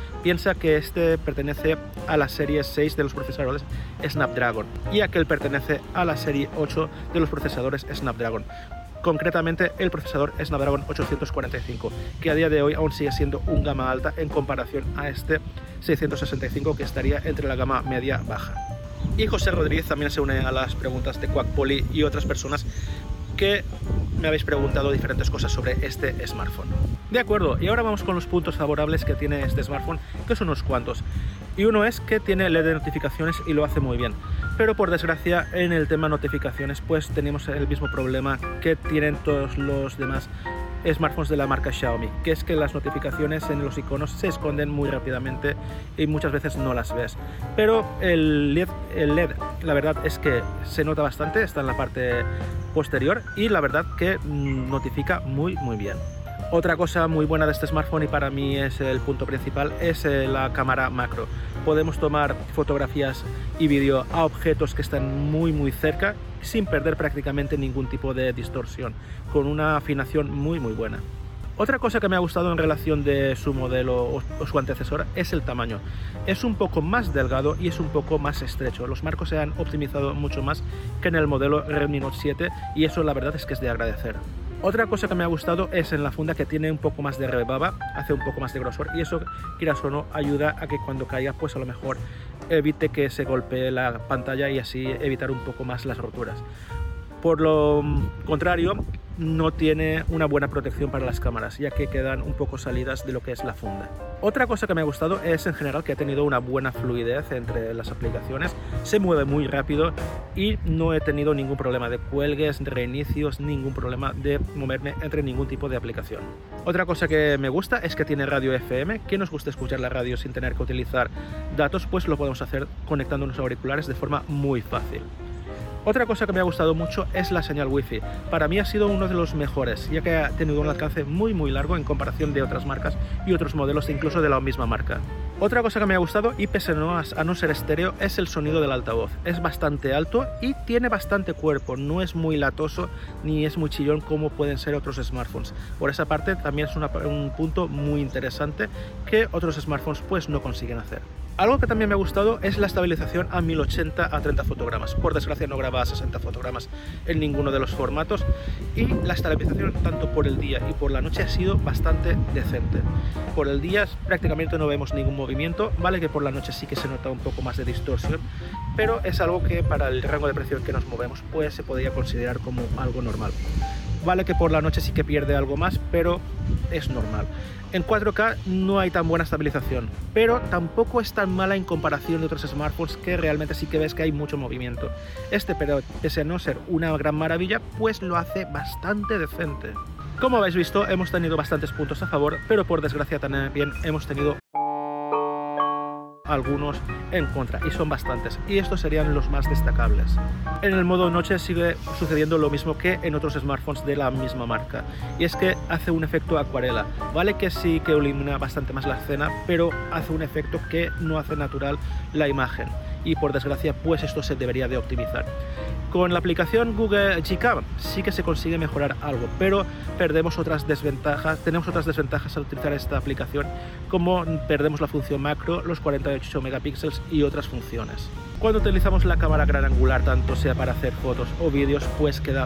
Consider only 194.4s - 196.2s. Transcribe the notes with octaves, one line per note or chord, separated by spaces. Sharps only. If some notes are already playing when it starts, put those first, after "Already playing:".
D3 G#5
A4 A#5 C#6
D5 C#6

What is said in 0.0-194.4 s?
Piensa que este pertenece a la serie 6 de los procesadores Snapdragon y aquel pertenece a la serie 8 de los procesadores Snapdragon concretamente el procesador Snapdragon 845, que a día de hoy aún sigue siendo un gama alta en comparación a este 665 que estaría entre la gama media baja. Y José Rodríguez también se une a las preguntas de Quackpoly y otras personas que me habéis preguntado diferentes cosas sobre este smartphone. De acuerdo, y ahora vamos con los puntos favorables que tiene este smartphone, que son unos cuantos. Y uno es que tiene LED de notificaciones y lo hace muy bien. Pero por desgracia en el tema notificaciones pues tenemos el mismo problema que tienen todos los demás smartphones de la marca Xiaomi, que es que las notificaciones en los iconos se esconden muy rápidamente y muchas veces no las ves. Pero el LED, la verdad es que se nota bastante, está en la parte posterior y la verdad que notifica muy muy bien. Otra cosa muy buena de este smartphone y para mí es el punto principal es eh, la cámara macro. Podemos tomar fotografías y vídeo a objetos que están muy muy cerca sin perder prácticamente ningún tipo de distorsión, con una afinación muy muy buena. Otra cosa que me ha gustado en relación de su modelo o, su antecesor es el tamaño. Es un poco más delgado y es un poco más estrecho. Los marcos se han optimizado mucho más que en el modelo Redmi Note 7 y eso la verdad es que es de agradecer. Otra cosa que me ha gustado es en la funda que tiene un poco más de rebaba, hace un poco más de grosor y eso, quieras o ayuda a que cuando caiga pues a lo mejor evite que se golpee la pantalla y así evitar un poco más las roturas. Por lo contrario, no tiene una buena protección para las cámaras, ya que quedan un poco salidas de lo que es la funda. Otra cosa que me ha gustado es en general que ha tenido una buena fluidez entre las aplicaciones, se mueve muy rápido y no he tenido ningún problema de cuelgues, reinicios, ningún problema de moverme entre ningún tipo de aplicación. Otra cosa que me gusta es que tiene radio FM, que nos gusta escuchar la radio sin tener que utilizar datos, pues lo podemos hacer conectando unos auriculares de forma muy fácil. Otra cosa que me ha gustado mucho es la señal Wi-Fi. Para mí ha sido uno de los mejores, ya que ha tenido un alcance muy muy largo en comparación de otras marcas y otros modelos incluso de la misma marca. Otra cosa que me ha gustado, y pese a no ser estéreo, es el sonido del altavoz. Es bastante alto y tiene bastante cuerpo, no es muy latoso ni es muy chillón como pueden ser otros smartphones. Por esa parte también es un punto muy interesante que otros smartphones pues no consiguen hacer. Algo que también me ha gustado es la estabilización a 1080 a 30 fotogramas. Por desgracia no graba a 60 fotogramas en ninguno de los formatos y la estabilización tanto por el día y por la noche ha sido bastante decente. Por el día prácticamente no vemos ningún movimiento, vale que por la noche sí que se nota un poco más de distorsión, pero es algo que para el rango de precio que nos movemos pues se podría considerar como algo normal. Vale que por la noche sí que pierde algo más, pero es normal. En 4K no hay tan buena estabilización, pero tampoco es tan mala en comparación de otros smartphones que realmente sí que ves que hay mucho movimiento. Este, pero pese a no ser una gran maravilla, pues lo hace bastante decente. Como habéis visto, hemos tenido bastantes puntos a favor, pero por desgracia también hemos tenido